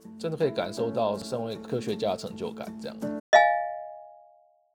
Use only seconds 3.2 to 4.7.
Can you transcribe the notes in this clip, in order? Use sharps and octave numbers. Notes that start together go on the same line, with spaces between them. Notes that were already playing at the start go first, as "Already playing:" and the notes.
D#5 F5 G#5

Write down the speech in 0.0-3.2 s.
真的可以感受到身为科学家的成就感，这样